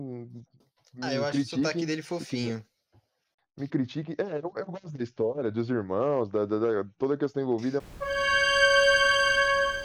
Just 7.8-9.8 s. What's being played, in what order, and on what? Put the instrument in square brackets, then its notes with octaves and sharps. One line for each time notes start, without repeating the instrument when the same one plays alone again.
[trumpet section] C#5 [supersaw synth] G6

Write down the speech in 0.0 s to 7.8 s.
Me Ah, eu acho o sotaque dele fofinho. me critiquem. É, eu, eu gosto da história, dos irmãos, da, da- da- toda a questão envolvida,